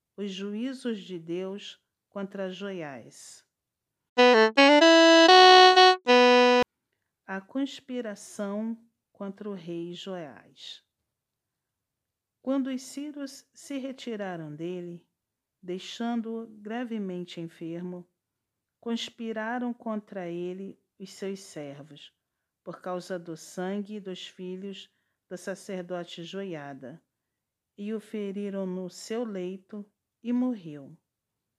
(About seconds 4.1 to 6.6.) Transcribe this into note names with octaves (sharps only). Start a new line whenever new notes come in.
B3
A3
C#4
D4
E4
F#4
F#4
B3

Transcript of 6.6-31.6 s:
A conspiração contra o rei Joás. Quando os sírios se retiraram dele, deixando-o gravemente enfermo, conspiraram contra ele os seus servos, por causa do sangue dos filhos do sacerdote Joiada, e o feriram no seu leito e morreu.